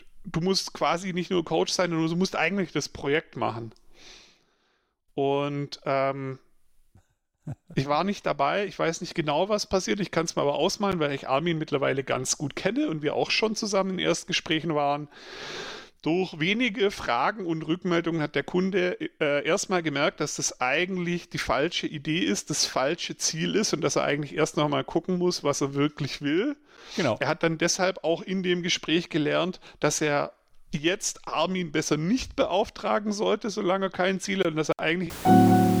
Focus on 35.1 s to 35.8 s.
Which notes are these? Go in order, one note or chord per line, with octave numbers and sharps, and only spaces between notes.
A2 F#3 C4 F#5
F#5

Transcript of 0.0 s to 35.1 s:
du musst quasi nicht nur Coach sein, sondern du musst eigentlich das Projekt machen. Und ähm, ich war nicht dabei, ich weiß nicht genau, was passiert. Ich kann es mir aber ausmalen, weil ich Armin mittlerweile ganz gut kenne und wir auch schon zusammen in Erstgesprächen waren. Durch wenige Fragen und Rückmeldungen hat der Kunde äh, erstmal gemerkt, dass das eigentlich die falsche Idee ist, das falsche Ziel ist und dass er eigentlich erst noch mal gucken muss, was er wirklich will. Genau. Er hat dann deshalb auch in dem Gespräch gelernt, dass er jetzt Armin besser nicht beauftragen sollte, solange er kein Ziel hat und dass er eigentlich